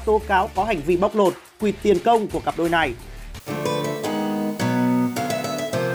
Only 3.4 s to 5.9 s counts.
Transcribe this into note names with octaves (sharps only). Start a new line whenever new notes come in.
D2 D3 F3 A3
B4
E5
D#2 D#3 G#3 B3 F#5
B2 F#3 B3
D2 D3 F#3 B3 F5
E5
E5
E5
C3 F3 A#3 C5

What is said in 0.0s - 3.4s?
tố cáo có hành vi bóc lột, quỵt tiền công của cặp đôi này.